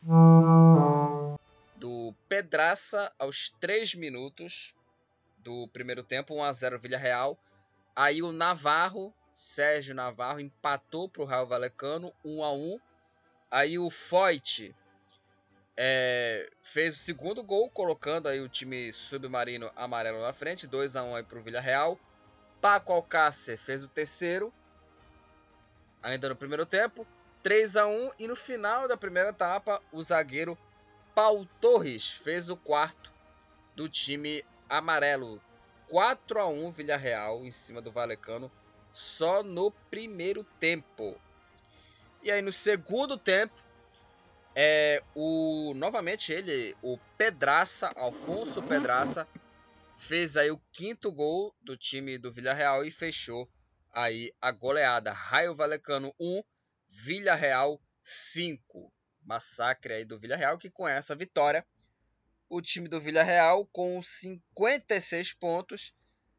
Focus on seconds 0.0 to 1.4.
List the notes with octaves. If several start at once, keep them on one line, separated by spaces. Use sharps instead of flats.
E3
E3
D3